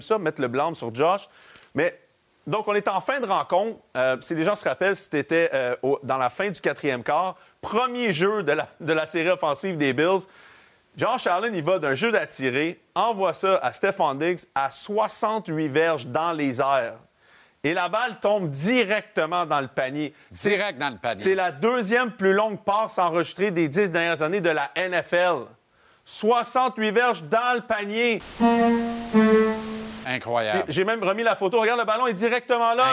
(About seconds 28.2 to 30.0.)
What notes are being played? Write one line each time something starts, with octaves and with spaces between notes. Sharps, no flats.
A#3
A3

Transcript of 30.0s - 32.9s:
Incroyable. J'ai même remis la photo. Regarde, le ballon est directement là.